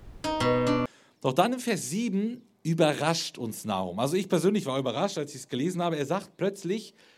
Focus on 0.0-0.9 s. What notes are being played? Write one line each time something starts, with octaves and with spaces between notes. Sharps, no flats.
D#4
B2
D4